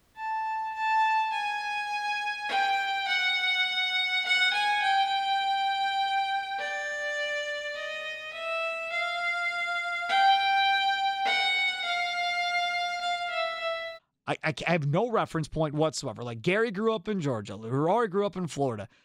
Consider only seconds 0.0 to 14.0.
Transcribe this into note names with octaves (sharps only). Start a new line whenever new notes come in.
A5
A5
G#5
G5
F#5
F#5
G#5
G5
D5
D#5
E5
F5
G5
F#5
F5
F5
E5
E5